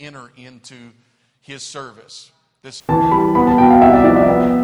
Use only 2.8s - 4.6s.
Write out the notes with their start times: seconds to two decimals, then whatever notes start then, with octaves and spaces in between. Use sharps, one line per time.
2.89 E3 A5
3.11 G3 B5
3.35 B3 B5
3.47 A5
3.58 B2 G5
3.70 F5
3.82 C2 E5
3.93 D5
4.04 F3 D5
4.16 E5
4.28 B3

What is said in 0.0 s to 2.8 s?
enter into His service. This